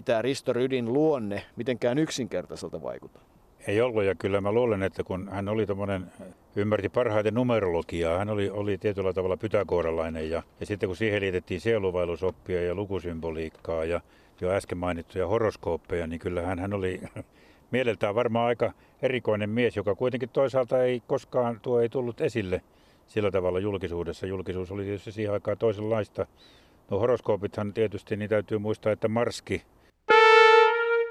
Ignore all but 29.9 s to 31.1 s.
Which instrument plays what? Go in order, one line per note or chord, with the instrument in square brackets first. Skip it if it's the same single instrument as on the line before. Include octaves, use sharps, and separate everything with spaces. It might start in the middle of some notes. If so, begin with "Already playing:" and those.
[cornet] A4 [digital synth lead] A#4